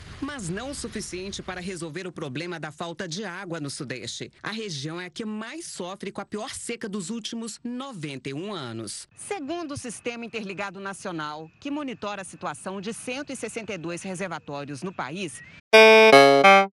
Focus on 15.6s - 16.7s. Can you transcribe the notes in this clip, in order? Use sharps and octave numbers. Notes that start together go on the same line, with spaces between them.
A3
C#3
G3